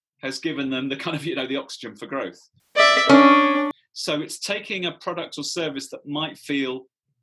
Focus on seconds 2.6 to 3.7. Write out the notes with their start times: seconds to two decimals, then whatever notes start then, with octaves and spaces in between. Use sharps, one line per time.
2.76 D5 E5
3.09 C#4 D4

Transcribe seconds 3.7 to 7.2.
So it's taking a product or service that might feel,